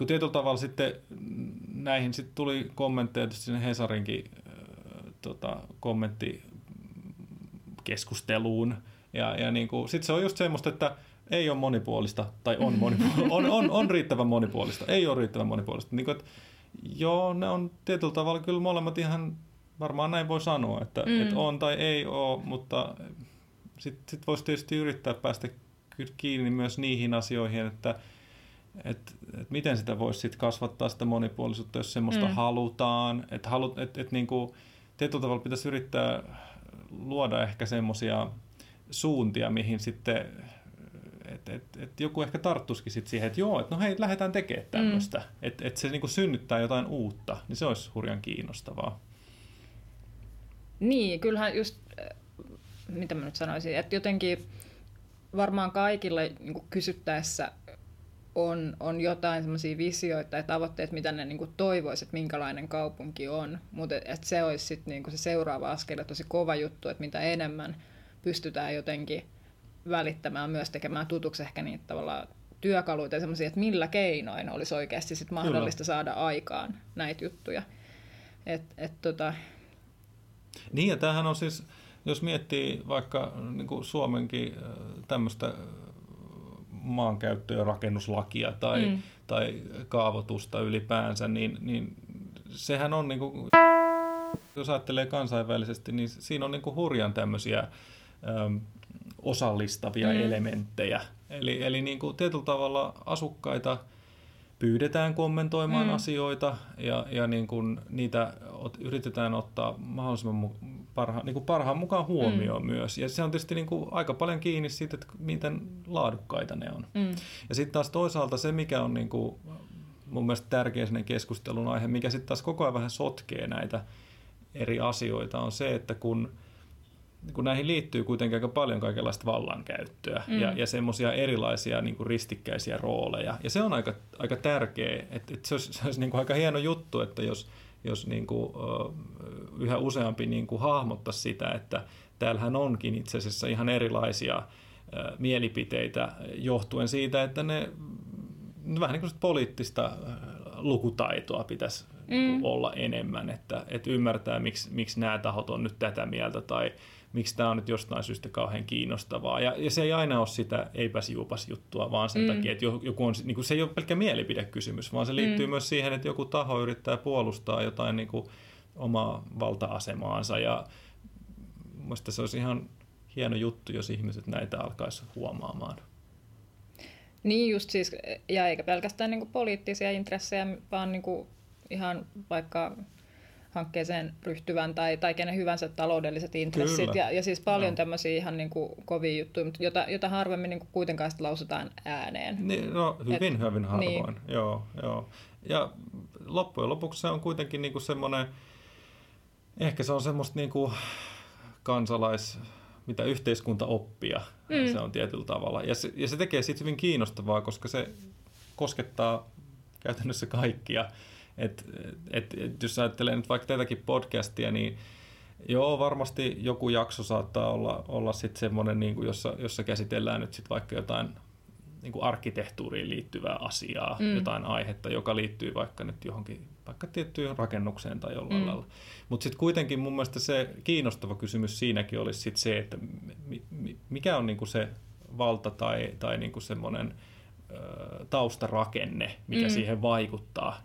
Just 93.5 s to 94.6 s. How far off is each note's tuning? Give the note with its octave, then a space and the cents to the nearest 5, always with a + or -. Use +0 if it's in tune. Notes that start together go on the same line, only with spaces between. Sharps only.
E4 +5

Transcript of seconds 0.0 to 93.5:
kuin tietyllä tavalla sitten näihin sitten tuli kommentteja sinne Hesarinkin äh, tota, kommentti keskusteluun ja, ja niin kuin, sitten se on just semmoista, että ei ole monipuolista, tai on, monipuolista, on, on, on riittävän monipuolista, ei ole riittävän monipuolista. Niin kuin, että, joo, ne on tietyllä tavalla kyllä molemmat ihan, varmaan näin voi sanoa, että, mm. että on tai ei ole, mutta sitten sit voisi tietysti yrittää päästä kiinni myös niihin asioihin, että että et miten sitä voisi sit kasvattaa sitä monipuolisuutta, jos semmoista mm. halutaan. Että halu, et, et niinku, tietyllä tavalla pitäisi yrittää luoda ehkä semmoisia suuntia, mihin sitten että et, et joku ehkä tarttuisikin sit siihen, että joo, että no hei, lähdetään tekemään tämmöistä. Mm. Että et se niinku synnyttää jotain uutta, niin se olisi hurjan kiinnostavaa. Niin, kyllähän just, äh, mitä mä nyt sanoisin, että jotenkin varmaan kaikille niin kysyttäessä on, on jotain semmoisia visioita ja tavoitteita, mitä ne niin toivoisivat, että minkälainen kaupunki on. Mutta et, et se olisi sitten niin se seuraava askel, tosi kova juttu, että mitä enemmän pystytään jotenkin välittämään, myös tekemään tutuksi ehkä niitä tavallaan työkaluita ja semmoisia, että millä keinoin olisi oikeasti sit mahdollista Kyllä. saada aikaan näitä juttuja. Et, et tota... Niin ja tämähän on siis, jos miettii vaikka niin kuin Suomenkin tämmöistä maankäyttö- ja rakennuslakia tai, mm. tai kaavoitusta ylipäänsä, niin, niin sehän on, niin kuin,